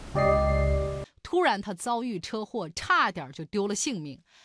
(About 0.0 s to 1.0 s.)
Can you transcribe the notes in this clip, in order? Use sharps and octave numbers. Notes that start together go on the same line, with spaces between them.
C#2 G4 D5 D#5 C7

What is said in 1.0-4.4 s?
突然他遭遇车祸，差点就丢了性命。